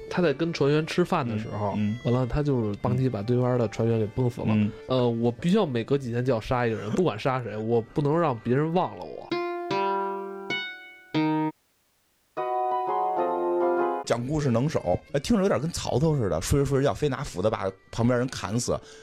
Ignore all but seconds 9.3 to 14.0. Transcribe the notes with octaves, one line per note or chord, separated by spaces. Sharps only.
F4
G3
F#5
D#3
F#4 B4 D#5
B5
F#3 G#4 C6
F3 C4 A4 D#5
G3 C4 F5
F4 G#4 B4